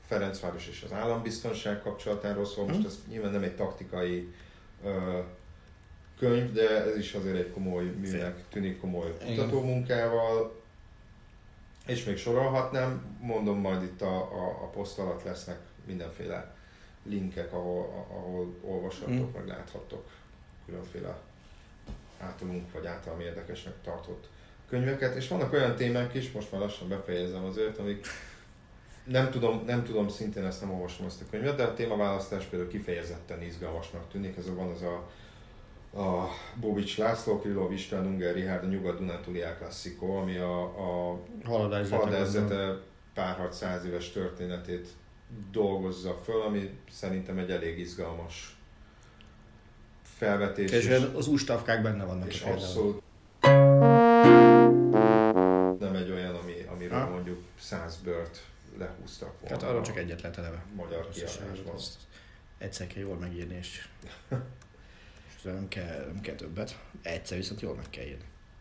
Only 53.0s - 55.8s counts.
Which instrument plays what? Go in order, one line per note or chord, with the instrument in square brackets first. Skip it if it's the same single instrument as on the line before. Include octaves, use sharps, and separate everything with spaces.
[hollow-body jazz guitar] C#3 C#5 B5
[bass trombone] A#3
[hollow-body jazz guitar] C3 D4 F4
[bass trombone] A2
F#2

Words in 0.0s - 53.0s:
Ferencváros és az állambiztonság kapcsolatáról szól. Most ez nyilván nem egy taktikai ö, könyv, de ez is azért egy komoly műnek tűnik komoly kutatómunkával. És még sorolhatnám, mondom majd itt a, a, a poszt alatt lesznek mindenféle linkek, ahol, ahol olvashattok, Mm. meg láthattok különféle általunk vagy általam érdekesnek tartott könyveket, és vannak olyan témák is, most már lassan befejezem azért, amik nem tudom, nem tudom, szintén ezt nem olvasom ezt a könyvet, de a témaválasztás például kifejezetten izgalmasnak tűnik. Ez a, van az a, a Bobics László, Krylov István, Unger Rihárd, a Nyugat-Dunántúli Klasszikó, ami a, a Haladás. Haladezete párharc száz éves történetét dolgozza föl, ami szerintem egy elég izgalmas felvetés. És az ústavkák benne vannak. és abszolút